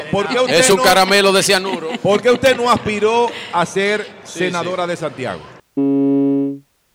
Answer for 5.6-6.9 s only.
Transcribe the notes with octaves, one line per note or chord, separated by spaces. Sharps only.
C#3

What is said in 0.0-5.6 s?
¿Por qué usted Es un no- caramelo de cianuro. ¿Por qué usted no aspiró a ser senadora de Santiago?